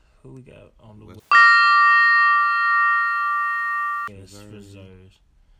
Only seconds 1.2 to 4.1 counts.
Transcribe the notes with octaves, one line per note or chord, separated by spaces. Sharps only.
D6 F6 A#6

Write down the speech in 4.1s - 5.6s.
West, Reserve. reserves?